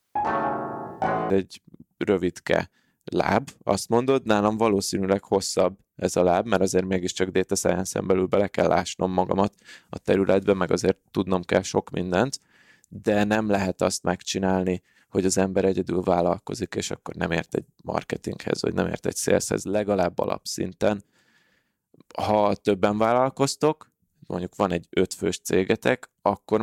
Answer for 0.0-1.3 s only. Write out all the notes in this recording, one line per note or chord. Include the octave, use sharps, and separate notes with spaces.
G#5
D#2 C#3 F#3 A3 A5
G#5
A1 A2 G#3 F#5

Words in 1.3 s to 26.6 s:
egy rövidke láb, azt mondod, nálam valószínűleg hosszabb ez a láb, mert azért mégiscsak data science-en belül bele kell lásnom magamat a területbe, meg azért tudnom kell sok mindent, de nem lehet azt megcsinálni, hogy az ember egyedül vállalkozik, és akkor nem ért egy marketinghez, vagy nem ért egy saleshez, legalább alapszinten. Ha többen vállalkoztok, mondjuk van egy ötfős cégetek, akkor